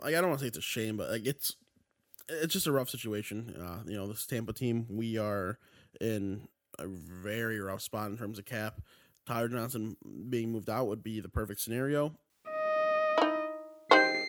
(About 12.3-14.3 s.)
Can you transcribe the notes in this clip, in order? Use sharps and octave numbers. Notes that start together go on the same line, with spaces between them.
D#5
D#4 E4
D#4 G4 C5 C7